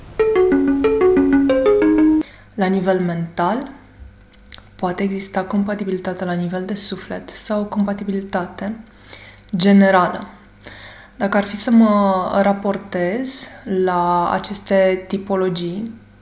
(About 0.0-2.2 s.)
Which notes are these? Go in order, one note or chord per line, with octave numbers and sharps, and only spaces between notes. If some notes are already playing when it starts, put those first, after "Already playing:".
A4
F#4
C#4
C#4
A4
F#4
C#4
C#4
C5
G#4
D#4
D#4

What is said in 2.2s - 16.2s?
la nivel mental, poate exista compatibilitate la nivel de suflet sau compatibilitate generală. Dacă ar fi să mă raportez la aceste tipologii,